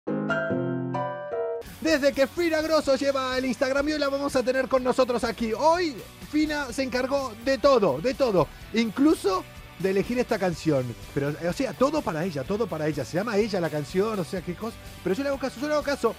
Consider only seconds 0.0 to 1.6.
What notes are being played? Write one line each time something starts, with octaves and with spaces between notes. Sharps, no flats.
D#3 G#3 C4
E5 F6 G6
C3 F3 C4
D5 F#5 B5
A#4 E5